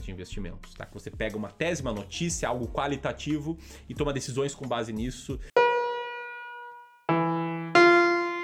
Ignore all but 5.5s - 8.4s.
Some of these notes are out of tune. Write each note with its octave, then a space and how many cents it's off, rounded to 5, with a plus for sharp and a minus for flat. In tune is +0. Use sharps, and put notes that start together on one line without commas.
B4 -45
E3 +10
F4 -15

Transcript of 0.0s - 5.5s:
de investimentos, tá? Que você pega uma tese, uma notícia, algo qualitativo e toma decisões com base nisso,